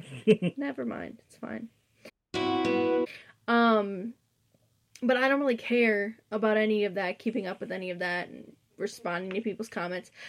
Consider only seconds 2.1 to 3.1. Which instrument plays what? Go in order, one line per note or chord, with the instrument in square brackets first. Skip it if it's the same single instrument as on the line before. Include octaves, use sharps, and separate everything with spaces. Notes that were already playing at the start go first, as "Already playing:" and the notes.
[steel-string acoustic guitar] C3 E4 F#4
B3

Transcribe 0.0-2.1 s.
it. Never mind. It's fine."